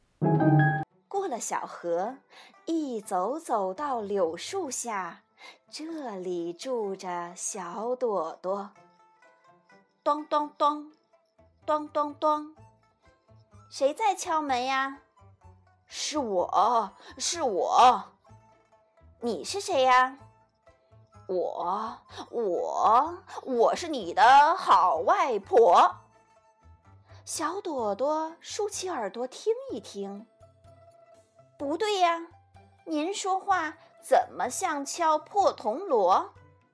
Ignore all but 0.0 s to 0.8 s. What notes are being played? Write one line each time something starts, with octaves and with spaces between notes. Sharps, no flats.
D#3 F#3 C4 E4 G#4 G#5
D3 D#4 G5
G#6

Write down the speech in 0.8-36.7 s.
过了小河，一走走到柳树下。这里住着小朵朵。咚咚咚，咚咚咚，谁在敲门呀？是我是我，你是谁呀？我我我是你的好外婆。小朵朵竖起耳朵听一听，不对呀，您说话怎么像敲破铜锣？